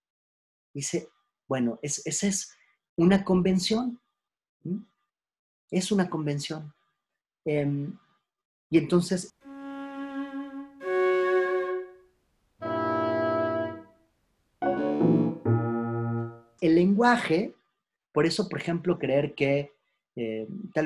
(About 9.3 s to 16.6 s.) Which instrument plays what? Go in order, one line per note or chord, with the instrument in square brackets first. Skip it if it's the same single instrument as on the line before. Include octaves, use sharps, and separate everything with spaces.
[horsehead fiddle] C#4
F#4 C#5
[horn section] G2 A#2 E4
[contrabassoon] C#2 [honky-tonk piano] C#5 F#5
[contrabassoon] D2
[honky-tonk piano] A#2 E3 F#3
A#2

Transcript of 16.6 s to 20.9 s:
el lenguaje, por eso, por ejemplo, creer que, eh, tal